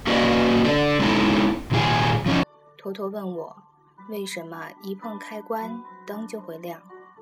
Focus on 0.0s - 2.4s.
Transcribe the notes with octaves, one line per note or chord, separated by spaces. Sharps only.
A#3 C#4 F#4 B4 D5 D#5
D4 A4 D5
G#3 B3 C#4 D#4 E4 A4
A#2 D#3 G3 F4 G#4
F3 C#4 D#4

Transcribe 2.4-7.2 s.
托托问我为什么一碰开关灯就会亮，